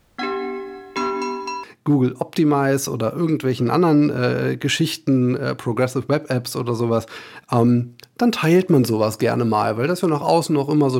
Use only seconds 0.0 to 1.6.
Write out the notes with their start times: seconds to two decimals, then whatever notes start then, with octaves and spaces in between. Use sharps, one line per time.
0.18 B3 D4 G4 F#5
0.96 B3 D4 G4 B5
1.22 B5
1.47 B5